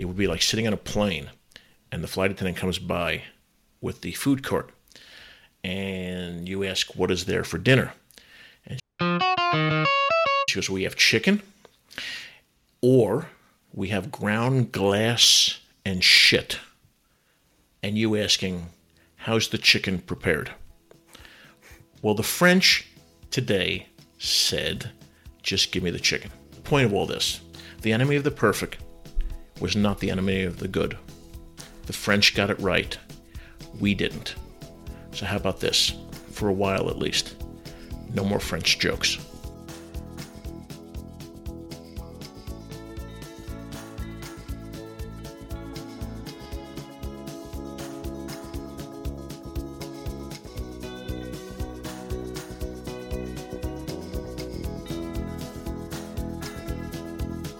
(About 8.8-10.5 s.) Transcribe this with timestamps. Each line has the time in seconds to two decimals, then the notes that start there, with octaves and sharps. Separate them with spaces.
9.01 F3
9.21 F#4
9.38 F4
9.53 D#3
9.71 D#3
9.85 C#5
10.10 E5
10.26 C#5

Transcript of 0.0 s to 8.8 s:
would be like sitting on a plane and the flight attendant comes by with the food court and you ask, What is there for dinner? And